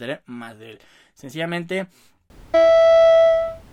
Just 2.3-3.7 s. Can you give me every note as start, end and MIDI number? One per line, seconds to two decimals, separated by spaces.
2.54 3.54 76